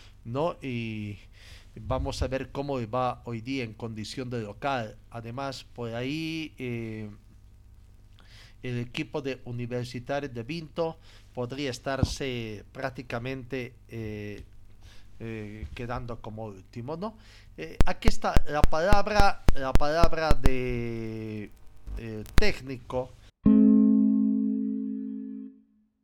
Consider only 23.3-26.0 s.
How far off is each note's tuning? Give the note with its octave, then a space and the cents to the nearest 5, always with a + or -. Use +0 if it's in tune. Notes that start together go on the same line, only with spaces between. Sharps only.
A3 -45 C4 +35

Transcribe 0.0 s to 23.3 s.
¿no? Y vamos a ver cómo va hoy día en condición de local. Además, por ahí eh, el equipo de Universitario de Vinto podría estarse prácticamente eh, eh, quedando como último, ¿no? aquí está la palabra, la palabra de técnico,